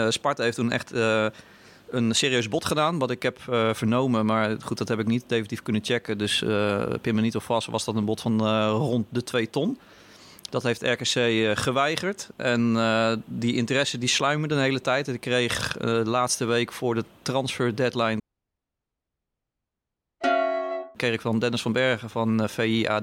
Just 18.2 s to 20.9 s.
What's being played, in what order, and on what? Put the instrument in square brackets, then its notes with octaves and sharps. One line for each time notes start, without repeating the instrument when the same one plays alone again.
[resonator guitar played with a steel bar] C#4 F#4 F5 [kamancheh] E5